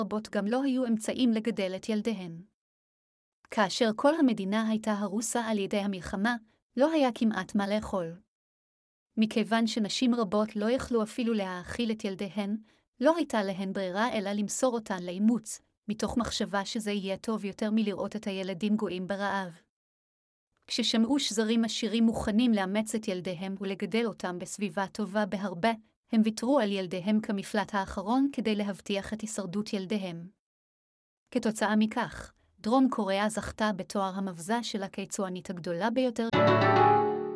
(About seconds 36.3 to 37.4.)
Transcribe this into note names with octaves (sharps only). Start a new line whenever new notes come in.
A2 F#3 D4 E4
E4 F#4
G4 A4
F#4 G#4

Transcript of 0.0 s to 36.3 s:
רבות גם לא היו אמצעים לגדל את ילדיהן. כאשר כל המדינה הייתה הרוסה על ידי המלחמה, לא היה כמעט מה לאכול. מכיוון שנשים רבות לא יכלו אפילו להאכיל את ילדיהן, לא הייתה להן ברירה אלא למסור אותן לאימוץ, מתוך מחשבה שזה יהיה טוב יותר מלראות את הילדים גואים ברעב. כששמעו שזרים עשירים מוכנים לאמץ את ילדיהם ולגדל אותם בסביבה טובה בהרבה, הם ויתרו על ילדיהם כמפלט האחרון כדי להבטיח את הישרדות ילדיהם. כתוצאה מכך, דרום קוריאה זכתה בתואר המבזה של הקיצוענית הגדולה ביותר